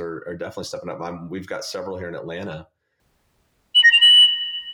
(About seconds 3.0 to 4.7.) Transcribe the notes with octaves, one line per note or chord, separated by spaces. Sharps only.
F#7
A#6
F7
F#7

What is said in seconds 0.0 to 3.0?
are, are, definitely stepping up. I'm, we've got several here in Atlanta